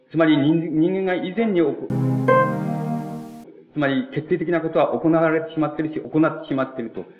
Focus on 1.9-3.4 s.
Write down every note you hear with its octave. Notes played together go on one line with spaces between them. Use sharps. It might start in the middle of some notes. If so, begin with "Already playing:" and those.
Already playing: C3 E3 G#3 C4
D#3 G3 A#3 C5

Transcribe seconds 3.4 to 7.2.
つまり決定的なことは行われてしまってるし、行ってしまっていると。